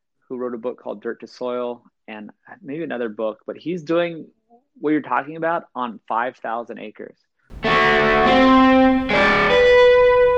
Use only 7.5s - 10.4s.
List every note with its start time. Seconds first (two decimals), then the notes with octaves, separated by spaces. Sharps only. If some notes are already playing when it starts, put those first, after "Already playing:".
7.65 A3 F#4
8.26 C4
9.10 G#3 D5
9.50 B4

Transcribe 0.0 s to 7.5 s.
who wrote a book called Dirt to Soil and maybe another book, but he's doing what you're talking about on 5,000 acres.